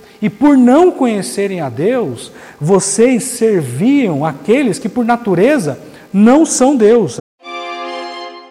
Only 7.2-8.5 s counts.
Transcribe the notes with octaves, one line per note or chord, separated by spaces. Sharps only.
C4 F4 G#4 D6
C6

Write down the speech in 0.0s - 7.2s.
E por não conhecerem a Deus, vocês serviam aqueles que, por natureza, não são Deus.